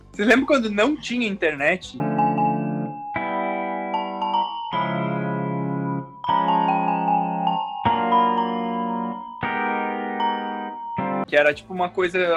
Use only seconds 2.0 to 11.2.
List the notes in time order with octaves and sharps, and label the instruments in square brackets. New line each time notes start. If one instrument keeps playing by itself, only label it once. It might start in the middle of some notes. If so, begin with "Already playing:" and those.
Already playing: [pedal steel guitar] D3 F3 A3 C#4 [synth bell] G#5
[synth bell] G#5
G#5
[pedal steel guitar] G3 B3 E4
[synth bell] A5
A5
A#5
[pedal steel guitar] C#3 F3 G#3 C#4 E4 [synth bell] B5
[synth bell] B5
[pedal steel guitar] F3 G#3 C#4 [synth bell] A#5
[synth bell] A5
G5
G#5
G#5
A5
[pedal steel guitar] F#3 A#3 D4 F4 [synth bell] A#5
[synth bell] B5
A#5
[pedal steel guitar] G#3 B3 D#4 G4 A#4
[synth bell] A#5
[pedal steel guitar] D3 G3 C4 F4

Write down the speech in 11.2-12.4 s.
Que era tipo uma coisa